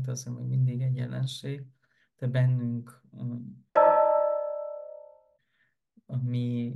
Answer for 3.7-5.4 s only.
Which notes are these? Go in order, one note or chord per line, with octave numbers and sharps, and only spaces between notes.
C5 D5 D#5 A5 A#5 E6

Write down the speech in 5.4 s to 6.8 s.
a, mi